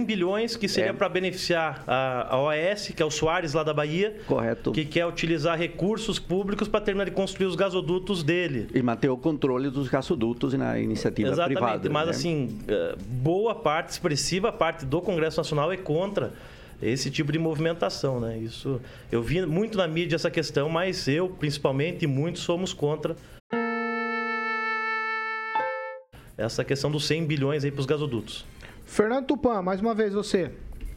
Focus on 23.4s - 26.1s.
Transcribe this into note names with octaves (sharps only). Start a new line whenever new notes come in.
A#3 A4
C5 A5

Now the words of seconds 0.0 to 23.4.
bilhões que seria é. para beneficiar a, a OAS, que é o Soares lá da Bahia. Correto. Que quer utilizar recursos públicos para terminar de construir os gasodutos dele. E manter o controle dos gasodutos na iniciativa Exatamente, privada. Exatamente, mas né? assim, é, boa parte, expressiva parte do Congresso Nacional é contra esse tipo de movimentação, né? Isso eu vi muito na mídia essa questão, mas eu principalmente e muitos somos contra